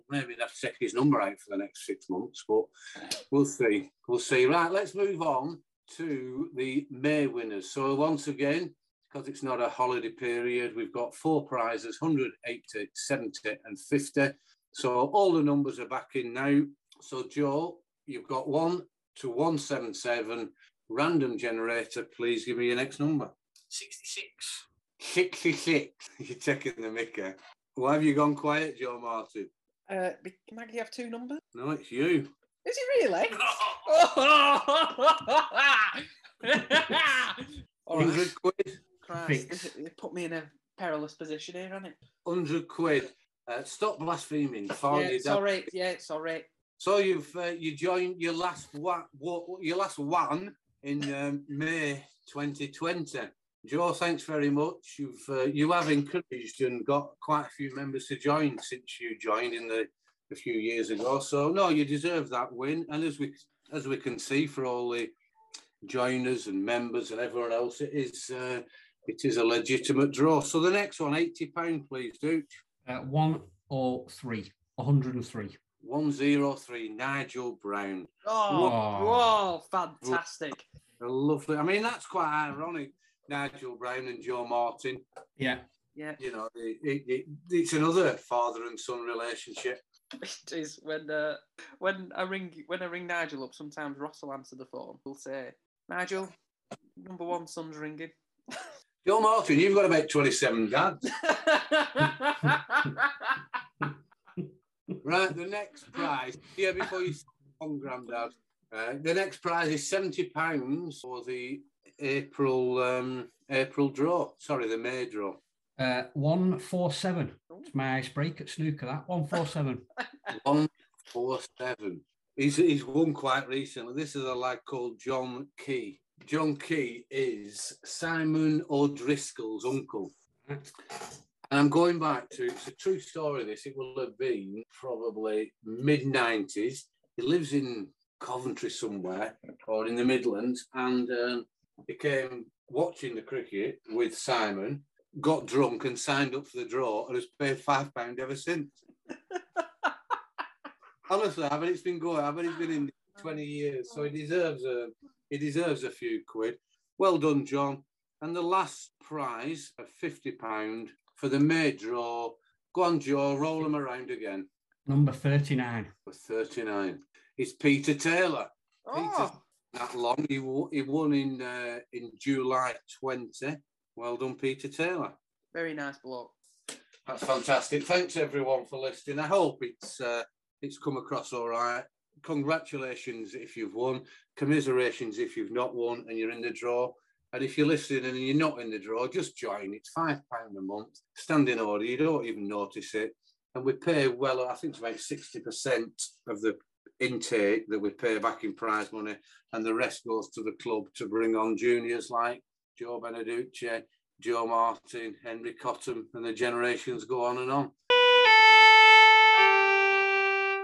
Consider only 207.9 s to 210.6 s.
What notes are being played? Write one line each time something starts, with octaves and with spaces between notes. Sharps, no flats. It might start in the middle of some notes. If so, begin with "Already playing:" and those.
Already playing: B4
A4
G4